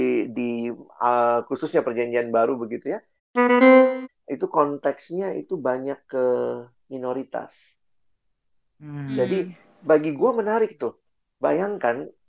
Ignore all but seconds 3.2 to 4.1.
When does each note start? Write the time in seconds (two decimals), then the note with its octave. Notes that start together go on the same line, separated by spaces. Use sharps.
3.37 B3
3.49 B3
3.61 C4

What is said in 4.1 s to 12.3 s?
itu konteksnya itu banyak ke minoritas Hmm. jadi bagi gue menarik tuh bayangkan